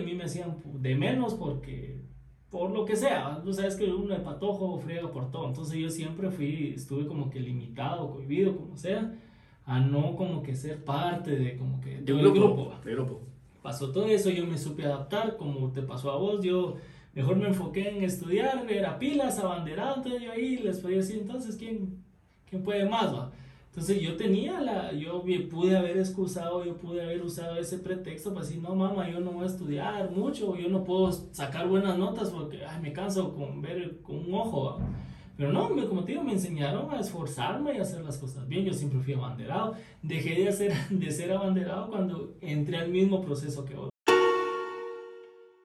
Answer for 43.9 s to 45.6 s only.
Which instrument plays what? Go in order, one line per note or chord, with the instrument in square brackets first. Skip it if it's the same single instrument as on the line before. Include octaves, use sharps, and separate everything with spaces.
[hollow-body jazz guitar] F#4 A#4 A5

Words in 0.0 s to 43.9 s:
a mí me hacían de menos porque, por lo que sea, tú sabes que uno de patojo friega por todo, entonces yo siempre fui, estuve como que limitado, cohibido, como sea, a no como que ser parte de como que de un grupo, grupo. Pasó todo eso, yo me supe adaptar, como te pasó a vos, yo mejor me enfoqué en estudiar, era pilas, abanderado, entonces yo ahí les podía decir, entonces, ¿quién, quién puede más? Va? Entonces yo tenía la, yo pude haber excusado, yo pude haber usado ese pretexto para decir, no mamá, yo no voy a estudiar mucho, yo no puedo sacar buenas notas porque ay, me canso con ver con un ojo. Pero no, como te digo, me enseñaron a esforzarme y a hacer las cosas bien. Yo siempre fui abanderado. Dejé de, hacer, de ser abanderado cuando entré al mismo proceso que vos.